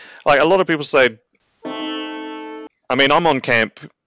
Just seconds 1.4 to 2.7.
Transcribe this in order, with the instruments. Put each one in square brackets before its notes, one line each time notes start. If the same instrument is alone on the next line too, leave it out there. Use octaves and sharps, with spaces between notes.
[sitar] A3 [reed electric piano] C4 D#4 [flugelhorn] A4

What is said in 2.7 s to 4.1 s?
I mean, I'm on camp.